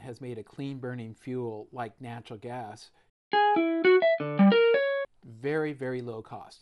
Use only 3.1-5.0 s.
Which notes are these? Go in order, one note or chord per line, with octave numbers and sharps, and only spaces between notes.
G#4
E4
F#4
E5
D3
G3
A#4
C#5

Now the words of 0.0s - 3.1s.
has made a clean burning fuel like natural gas